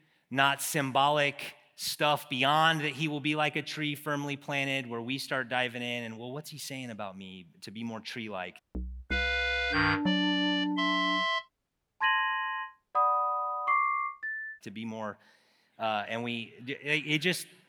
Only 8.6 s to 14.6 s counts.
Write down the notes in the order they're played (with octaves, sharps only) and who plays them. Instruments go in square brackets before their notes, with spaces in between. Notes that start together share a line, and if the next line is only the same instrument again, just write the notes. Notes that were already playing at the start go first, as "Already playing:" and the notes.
[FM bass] B1
[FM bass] C2 [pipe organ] B4 F5
[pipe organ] G2 D#3 G6 [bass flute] D4
[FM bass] F#3 [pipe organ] D5
[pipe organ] E5 C6
[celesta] A5 C6 G#6 A#6 D#7 F#7
D5 F#5 B5 D#6
C#6 D6 C7
A6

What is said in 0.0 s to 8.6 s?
not symbolic stuff beyond that he will be like a tree firmly planted, where we start diving in and, well, what's he saying about me to be more tree like,